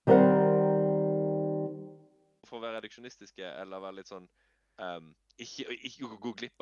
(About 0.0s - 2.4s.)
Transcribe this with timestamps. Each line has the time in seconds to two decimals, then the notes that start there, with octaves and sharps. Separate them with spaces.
0.07 D#3 G3 C4 A#4 C5 F#5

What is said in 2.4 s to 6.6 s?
for å være reduksjonistiske eller være litt sånn ehm, ikke, ikke gå- glipp